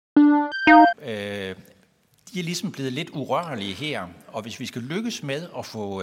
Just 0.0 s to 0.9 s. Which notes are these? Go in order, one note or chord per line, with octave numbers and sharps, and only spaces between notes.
D4
G6
D#4 F5